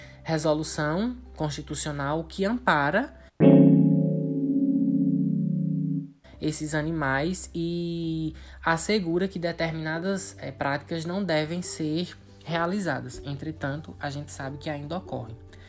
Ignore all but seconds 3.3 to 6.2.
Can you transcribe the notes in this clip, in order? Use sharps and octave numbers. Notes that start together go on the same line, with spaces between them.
D#3 F#3 A3 C4 C#4